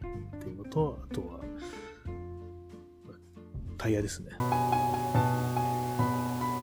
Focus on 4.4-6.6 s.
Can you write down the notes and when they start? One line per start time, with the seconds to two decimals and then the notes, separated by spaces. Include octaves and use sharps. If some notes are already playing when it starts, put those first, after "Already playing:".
Already playing: B2 B5
4.52 G#5
4.72 G#5
4.94 G#5
5.15 B2 A5
5.57 G#5
5.99 B2 B5
6.41 B5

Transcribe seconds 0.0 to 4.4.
っていうのと、あとは、タイヤですね。